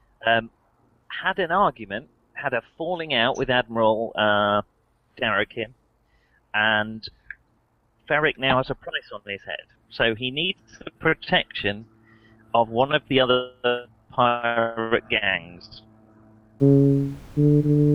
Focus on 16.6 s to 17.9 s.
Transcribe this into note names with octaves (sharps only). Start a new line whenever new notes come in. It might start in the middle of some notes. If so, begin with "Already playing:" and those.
Already playing: C#3
D3
D3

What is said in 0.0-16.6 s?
um, had an argument, had a falling out with Admiral, uh, and Ferric now has a price on his head. So he needs the protection of one of the other pirate gangs.